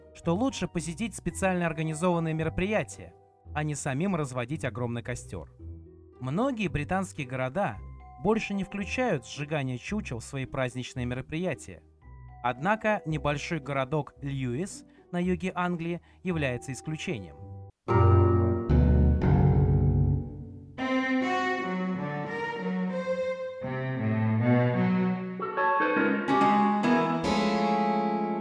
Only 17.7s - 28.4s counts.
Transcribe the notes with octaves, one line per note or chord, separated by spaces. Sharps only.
F#2 A#2 G3 A#4
D2 B2 F#3
F#1 B1 D3
C4
F#4
F#3
D3
A#4
F#3
C5
C3
A2
B2
F#3
F#4 A4
C#5 A5
D#4 A4 B4 C5
G#3 C#4 F4 A#4 D#5
C#4 F#4 G4
G#3 F#4
E3 B3 E4 A#4
F3 G#3 A3 C#4 E4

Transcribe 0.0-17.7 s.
что лучше посетить специально организованные мероприятия, а не самим разводить огромный костер. Многие британские города больше не включают сжигание чучел в свои праздничные мероприятия. Однако небольшой городок Льюис на юге Англии является исключением.